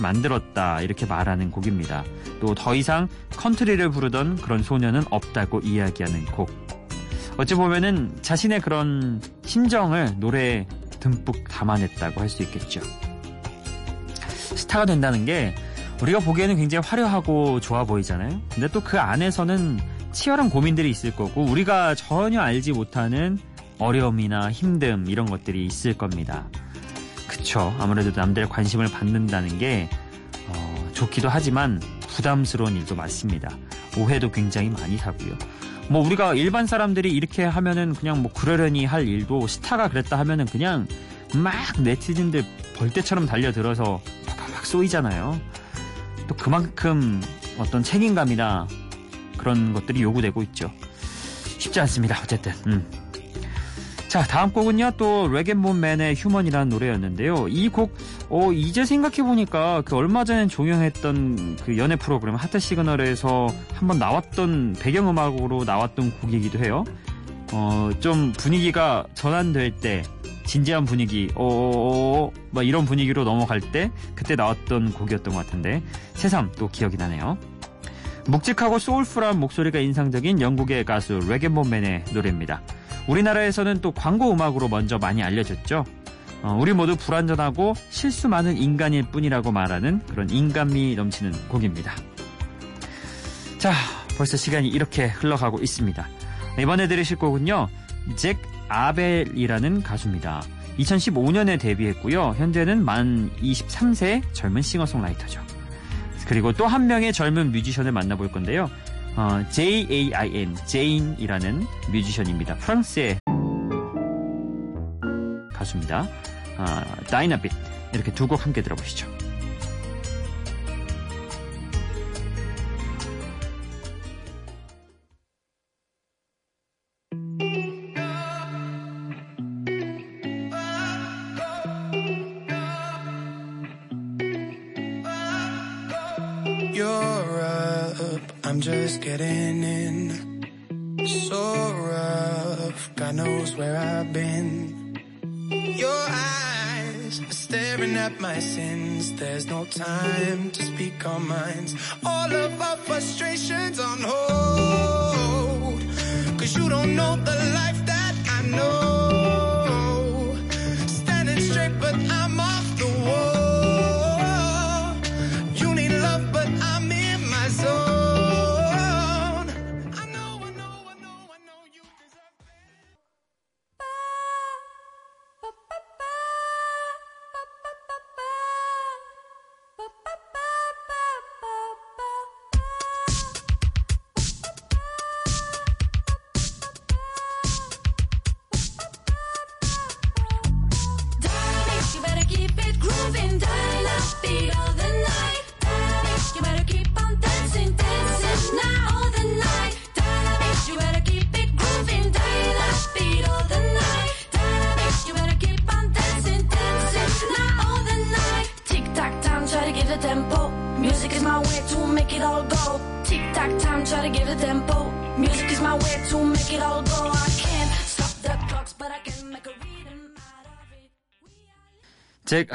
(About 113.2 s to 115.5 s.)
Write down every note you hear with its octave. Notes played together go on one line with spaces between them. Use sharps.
A1 F2 D3 A5
A2 G#4 D6
A#1 D#3 D#4 E5
E2
A#2 C#4 F6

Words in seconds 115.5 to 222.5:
가수입니다. 어, 다이나빗. 이렇게 두곡 함께 들어보시죠. Rough, God knows where I've been. Your eyes are staring at my sins. There's no time to speak our minds. All of our frustrations on hold. Cause you don't know the life that I know. 잭